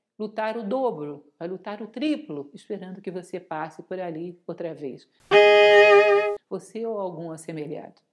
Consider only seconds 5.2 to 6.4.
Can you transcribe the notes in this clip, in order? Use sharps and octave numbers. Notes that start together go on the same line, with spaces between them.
G#4 D#5